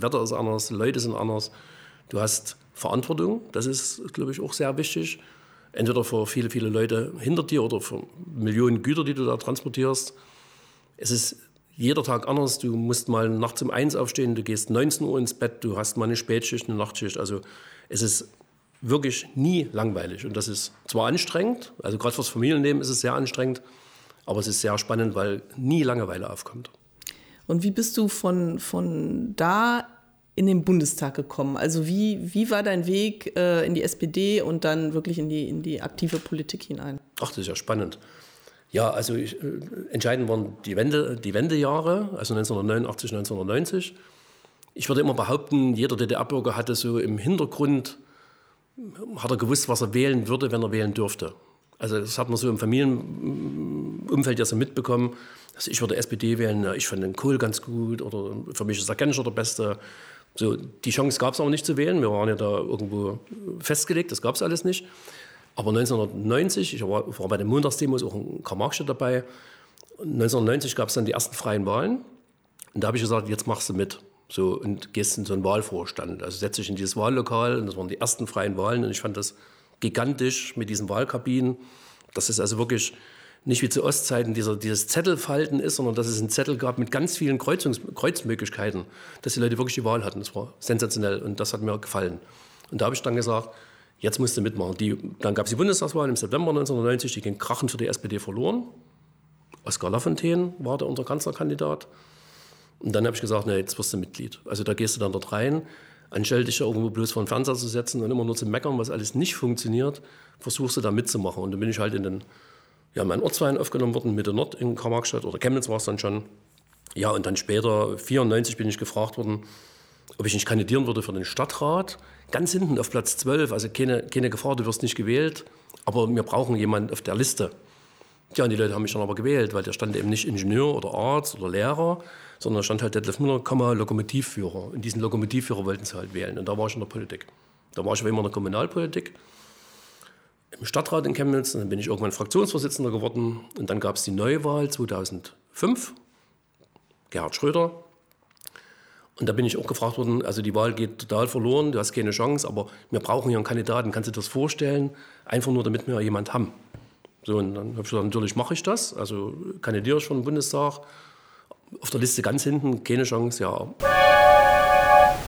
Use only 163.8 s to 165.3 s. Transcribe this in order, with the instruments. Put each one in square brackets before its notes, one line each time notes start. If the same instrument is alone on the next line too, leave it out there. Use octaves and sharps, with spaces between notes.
[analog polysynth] C#5 D5 F#5 G#5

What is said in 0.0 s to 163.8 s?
das Wetter ist anders, die Leute sind anders. Du hast Verantwortung, das ist, glaube ich, auch sehr wichtig. Entweder für viele, viele Leute hinter dir oder für Millionen Güter, die du da transportierst. Es ist jeder Tag anders. Du musst mal nachts um eins aufstehen, du gehst 19 Uhr ins Bett, du hast mal eine Spätschicht, eine Nachtschicht. Also es ist wirklich nie langweilig. Und das ist zwar anstrengend, also gerade fürs Familienleben ist es sehr anstrengend, aber es ist sehr spannend, weil nie Langeweile aufkommt. Und wie bist du von, von da in den Bundestag gekommen? Also wie, wie war dein Weg äh, in die SPD und dann wirklich in die, in die aktive Politik hinein? Ach, das ist ja spannend. Ja, also ich, äh, entscheidend waren die, Wende, die Wendejahre, also 1989, 1990. Ich würde immer behaupten, jeder DDR-Bürger hatte so im Hintergrund, hat er gewusst, was er wählen würde, wenn er wählen dürfte. Also das hat man so im Familienumfeld ja so mitbekommen. Also ich würde SPD wählen, ich fand den Kohl ganz gut oder für mich ist der Genscher der Beste. So, die Chance gab es auch nicht zu wählen. Wir waren ja da irgendwo festgelegt, das gab es alles nicht. Aber 1990, ich war, war bei den Montagsdemos auch in Karl-Marx dabei. 1990 gab es dann die ersten freien Wahlen. Und da habe ich gesagt, jetzt machst du mit. So, und gehst in so einen Wahlvorstand. Also setze dich in dieses Wahllokal und das waren die ersten freien Wahlen. Und ich fand das gigantisch mit diesen Wahlkabinen. Das ist also wirklich nicht wie zu Ostzeiten dieser, dieses Zettelfalten ist, sondern dass es einen Zettel gab mit ganz vielen Kreuzungs Kreuzmöglichkeiten, dass die Leute wirklich die Wahl hatten. Das war sensationell und das hat mir gefallen. Und da habe ich dann gesagt, jetzt musst du mitmachen. Die, dann gab es die Bundestagswahl im September 1990, die ging krachend für die SPD verloren. Oskar Lafontaine war der unser Kanzlerkandidat. Und dann habe ich gesagt, na, jetzt wirst du Mitglied. Also da gehst du dann dort rein, anstelle dich irgendwo bloß vor den Fernseher zu setzen und immer nur zu meckern, was alles nicht funktioniert, versuchst du da mitzumachen. Und dann bin ich halt in den ja, mein Ortsverein aufgenommen worden, Mitte Nord in Karl-Marx-Stadt oder Chemnitz war es dann schon. Ja, und dann später, 94, bin ich gefragt worden, ob ich nicht kandidieren würde für den Stadtrat. Ganz hinten auf Platz 12, also keine, keine Gefahr, du wirst nicht gewählt, aber wir brauchen jemanden auf der Liste. Ja, und die Leute haben mich dann aber gewählt, weil da stand eben nicht Ingenieur oder Arzt oder Lehrer, sondern da stand halt Detlef Müller, Lokomotivführer. Und diesen Lokomotivführer wollten sie halt wählen. Und da war ich in der Politik. Da war ich aber immer in der Kommunalpolitik im Stadtrat in Chemnitz. Dann bin ich irgendwann Fraktionsvorsitzender geworden. Und dann gab es die Neuwahl 2005. Gerhard Schröder. Und da bin ich auch gefragt worden, also die Wahl geht total verloren, du hast keine Chance, aber wir brauchen hier einen Kandidaten. Kannst du dir das vorstellen? Einfach nur, damit wir jemand haben. So, und dann habe ich gesagt, natürlich mache ich das. Also kandidiere ich für den Bundestag. Auf der Liste ganz hinten, keine Chance, ja,